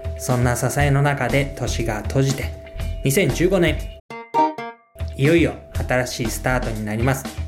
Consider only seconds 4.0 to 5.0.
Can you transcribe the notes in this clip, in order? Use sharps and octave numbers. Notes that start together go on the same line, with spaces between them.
A#3
D#4 G4 A#4
A#3